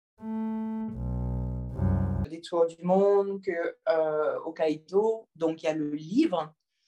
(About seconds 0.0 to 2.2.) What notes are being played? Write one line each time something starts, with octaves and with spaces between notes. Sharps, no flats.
A3
B1
C2 F#2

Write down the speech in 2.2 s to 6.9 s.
détour du monde que euh, Hokkaido, donc il y a le livre